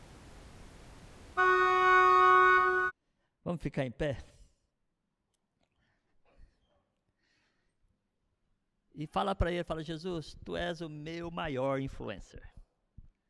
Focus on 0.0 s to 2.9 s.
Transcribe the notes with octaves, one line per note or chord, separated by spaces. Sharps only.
F#4 F#5 D#6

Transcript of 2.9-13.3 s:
Vamos ficar em pé? E fala para ele, fala, Jesus, tu és o meu maior influencer.